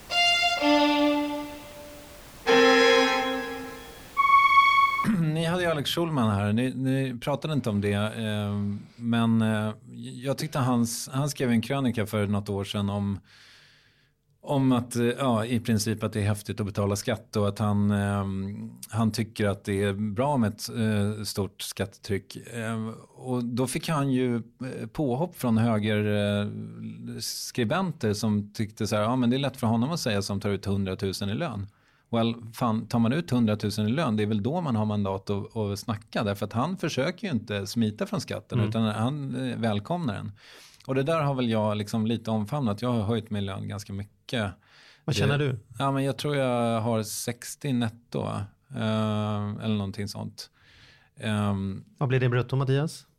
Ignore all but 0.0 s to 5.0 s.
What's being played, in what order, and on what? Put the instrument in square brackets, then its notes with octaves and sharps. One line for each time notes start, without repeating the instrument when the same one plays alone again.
[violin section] F5
D4
[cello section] C4 [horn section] G4 A4 G#5 [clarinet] A#4
[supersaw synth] C#6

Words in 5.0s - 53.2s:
ni hade ju Alex Schulman här, ni, ni pratade inte om det. Eh, men eh, jag tyckte hans, han skrev en krönika för något år sedan om, om att, eh, ja, i princip att det är häftigt att betala skatt och att han, eh, han tycker att det är bra med ett eh, stort skattetryck. Eh, och då fick han ju eh, påhopp från högerskribenter eh, som tyckte så här, ja men det är lätt för honom att säga som tar ut 100 000 i lön. Well, fan, tar man ut 100 000 i lön, det är väl då man har mandat att, att snacka. Därför att han försöker ju inte smita från skatten, utan han välkomnar den. Och det där har väl jag liksom lite omfamnat. Jag har höjt min lön ganska mycket. Vad känner Det- du? Ja, men jag tror jag har 60 netto? Eh, eller någonting sånt. Ehm, Vad blir det brutto Mattias?